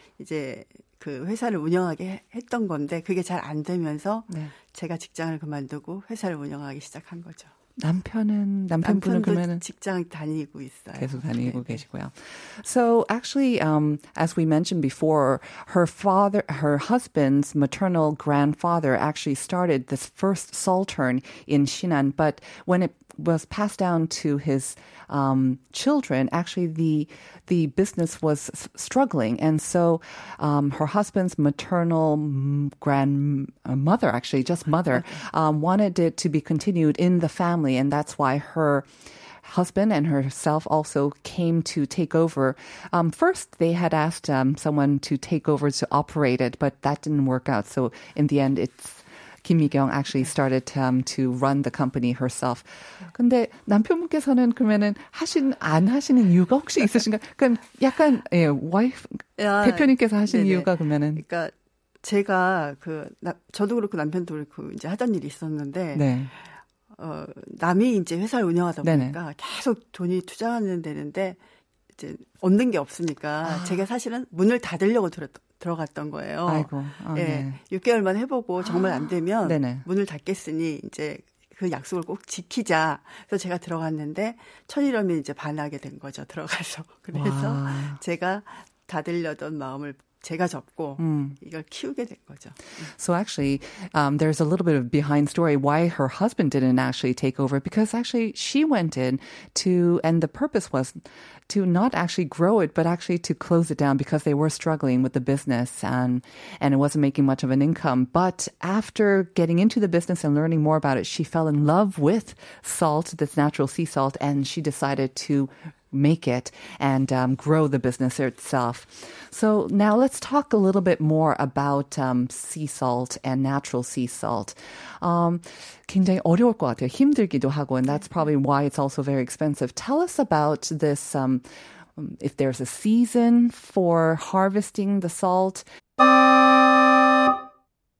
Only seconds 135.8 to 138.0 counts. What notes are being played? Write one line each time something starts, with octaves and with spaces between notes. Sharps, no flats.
C4 D5 D#6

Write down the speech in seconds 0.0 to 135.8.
이제 그 회사를 운영하게 해- 했던 건데 그게 잘 안 되면서 네. 제가 직장을 그만두고 회사를 운영하기 시작한 거죠. 남편은 남편분은 그러면은 직장 다니고 있어요. 계속 다니고 네, 네. 계시고요. So actually, um, as we mentioned before, her father, her husband's maternal grandfather actually started this first saltern in Shinan, but when it was passed down to his um, children, actually the the business was s- struggling, and so um, her husband's maternal grandmother, actually just mother, um, wanted it to be continued in the family, and that's why her husband and herself also came to take over. Um, first, they had asked um, someone to take over to operate it, but that didn't work out. So in the end, it's Kim Mi-kyung actually started um, to run the company herself. 근데 남편분께서는 그러면은 하신 안 하시는 이유가 혹시 있으신가요? 그러니까 약간 예, 와이프 야, 대표님께서 하신 네네. 이유가 그러면은 그러니까 제가 그 나, 저도 그렇고 남편도 그렇고 이제 하던 일이 있었는데 네. 어, 남이 이제 회사를 운영하다 네네. 보니까 계속 돈이 투자하는 데는데 이제 얻는 게 없으니까 제가 사실은 문을 닫으려고 들어, 들어갔던 거예요. 아이고. 아, 예. 네. 6개월만 해보고 정말 안 되면 네네. 문을 닫겠으니 이제 그 약속을 꼭 지키자. 그래서 제가 들어갔는데 천일염이 이제 반하게 된 거죠. 들어가서. 그래서 와. 제가 닫으려던 마음을 제가 접고 이걸 키우게 된 거죠. So actually, um, there's a little bit of behind story why her husband didn't actually take over because actually she went in to, and the purpose was to not actually grow it, but actually to close it down because they were struggling with the business and, and it wasn't making much of an income. But after getting into the business and learning more about it, she fell in love with salt, this natural sea salt, and she decided to make it and um, grow the business itself. So now let's talk a little bit more about um, sea salt and natural sea salt. Um, 굉장히 어려울 것 같아요. 힘들기도 하고, and that's probably why it's also very expensive. Tell us about this. Um, if there's a season for harvesting the salt